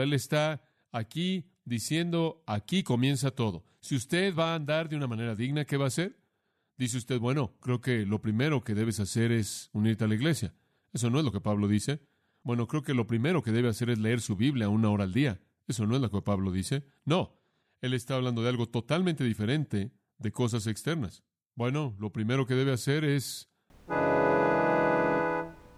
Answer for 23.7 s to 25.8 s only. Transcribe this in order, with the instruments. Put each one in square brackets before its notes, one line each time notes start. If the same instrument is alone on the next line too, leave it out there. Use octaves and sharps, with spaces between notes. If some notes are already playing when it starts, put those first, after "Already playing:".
[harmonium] F#2 C#3 G#3 [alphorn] E3 [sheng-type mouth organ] D4 G#4 B4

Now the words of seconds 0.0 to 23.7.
Él está aquí diciendo, aquí comienza todo. Si usted va a andar de una manera digna, ¿qué va a hacer? Dice usted, bueno, creo que lo primero que debes hacer es unirte a la iglesia. Eso no es lo que Pablo dice. Bueno, creo que lo primero que debe hacer es leer su Biblia una hora al día. Eso no es lo que Pablo dice. No, él está hablando de algo totalmente diferente de cosas externas. Bueno, lo primero que debe hacer es